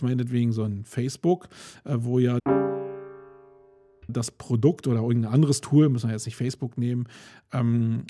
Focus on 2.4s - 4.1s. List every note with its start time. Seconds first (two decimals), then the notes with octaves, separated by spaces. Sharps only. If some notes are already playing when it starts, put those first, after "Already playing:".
2.46 C#3 G3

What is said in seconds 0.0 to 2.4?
meinetwegen so ein Facebook, äh, wo ja